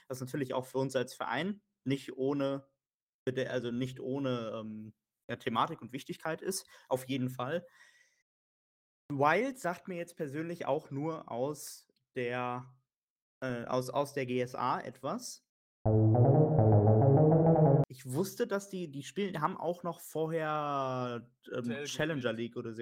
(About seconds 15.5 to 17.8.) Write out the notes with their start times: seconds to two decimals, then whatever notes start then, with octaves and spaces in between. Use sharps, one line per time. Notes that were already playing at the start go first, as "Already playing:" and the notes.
15.86 A2
16.15 B2
16.25 C#3
16.34 D#3
16.58 A2
16.72 G#2
16.87 A2
17.01 C#3
17.17 D#3
17.31 E3
17.46 E3
17.56 D#3
17.65 C#3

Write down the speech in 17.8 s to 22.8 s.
Ich wusste, dass die, die spielen, haben auch noch vorher ähm, Challenger League oder so